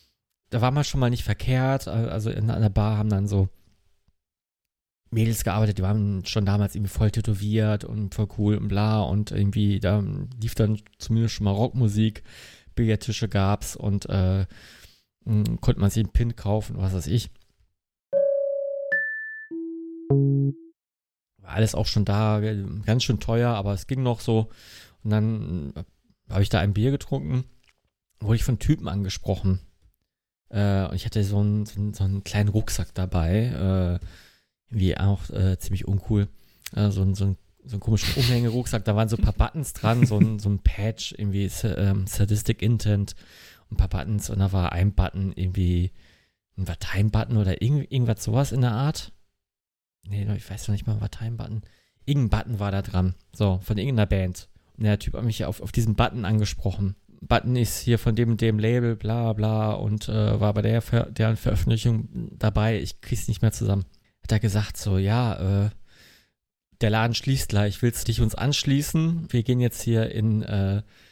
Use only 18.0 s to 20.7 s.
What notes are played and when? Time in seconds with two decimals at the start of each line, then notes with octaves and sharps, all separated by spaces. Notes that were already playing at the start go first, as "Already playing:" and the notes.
18.13 C#5 D5
18.92 A6
19.51 E4
20.10 C#3